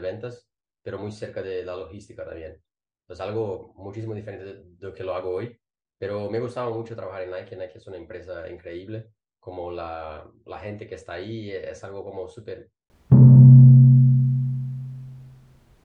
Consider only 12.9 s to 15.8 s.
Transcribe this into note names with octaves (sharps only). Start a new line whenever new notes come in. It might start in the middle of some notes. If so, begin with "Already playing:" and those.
C3 G3 A#3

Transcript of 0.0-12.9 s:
ventas, pero muy cerca de la logística también. Entonces algo muchísimo diferente de, de lo que lo hago hoy. Pero me gustaba mucho trabajar en Nike. Nike es una empresa increíble. Como la, la gente que está ahí es algo como súper